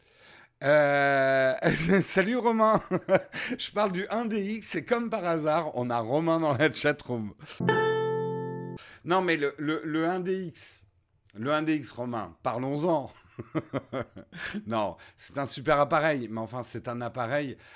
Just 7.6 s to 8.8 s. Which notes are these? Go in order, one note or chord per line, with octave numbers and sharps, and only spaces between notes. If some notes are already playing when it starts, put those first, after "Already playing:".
Already playing: C3 F3 A3
A4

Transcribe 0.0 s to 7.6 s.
Euh, salut Romain, je parle du 1DX, c'est comme par hasard, on a Romain dans la chatroom.